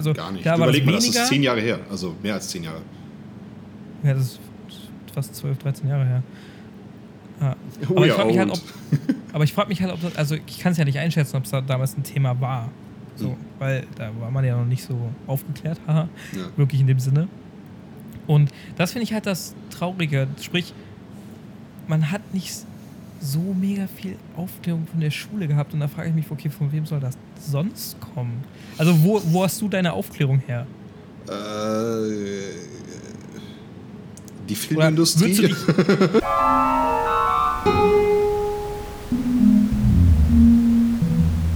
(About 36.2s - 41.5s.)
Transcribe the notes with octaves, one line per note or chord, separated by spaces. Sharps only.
C#5 E5 F#5 G#5 C6 D6
C4 A5 E6
D#5 G#5 A#5
A#4 A5
C6 C#6 D#6 E6 F#6
F#5 D6
G#4
B3
G#3
B1
F2
D#2
A#3
E3
E2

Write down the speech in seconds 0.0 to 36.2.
Also, Gar nicht. Klar Überleg das mal, das ist zehn Jahre her. Also mehr als zehn Jahre. ja, das ist fast 12, 13 Jahre her. Ja. Oh Aber ich ja, frage mich halt, ob, aber ich frage mich halt, ob das, also ich kann es ja nicht einschätzen, ob es da damals ein Thema war. So, Hm. weil da war man ja noch nicht so aufgeklärt, haha, Ja. wirklich in dem Sinne. Und das finde ich halt das Traurige. Sprich, man hat nicht so mega viel Aufklärung von der Schule gehabt und da frage ich mich, okay, von wem soll das sonst kommen? Also wo, wo hast du deine Aufklärung her? Äh, die Filmindustrie.